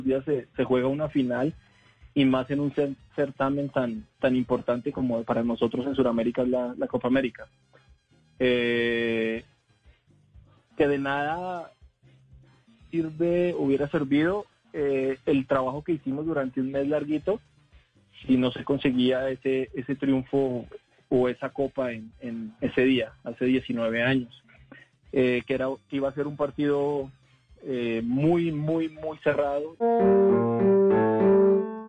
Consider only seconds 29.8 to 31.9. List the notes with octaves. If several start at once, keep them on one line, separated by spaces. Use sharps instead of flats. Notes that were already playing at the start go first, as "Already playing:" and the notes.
Already playing: A#3
G3
A#2
G3
A2 A3
G3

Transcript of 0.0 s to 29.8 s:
días se, se, juega una final y más en un certamen tan, tan importante como para nosotros en Sudamérica es la, la Copa América. Eh, que de nada sirve, hubiera servido eh, el trabajo que hicimos durante un mes larguito si no se conseguía ese, ese triunfo o esa copa en, en ese día, hace 19 años, eh, que, era, que iba a ser un partido eh, muy, muy, muy cerrado,